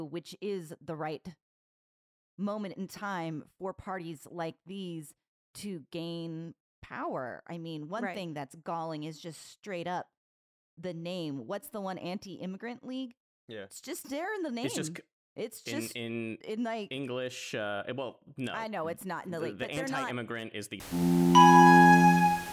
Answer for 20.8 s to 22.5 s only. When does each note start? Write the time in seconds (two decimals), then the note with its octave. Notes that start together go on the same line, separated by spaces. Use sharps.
20.92 F2
21.35 G#5 B5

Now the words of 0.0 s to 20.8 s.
which is the right moment in time for parties like these to gain power. I mean, one Right. thing that's galling is just straight up the name. What's the one anti-immigrant league? Yeah. It's just there in the name. It's just It's just in in like English, uh, well, no. I know it's not in the the, league, the but they're not- anti-immigrant is the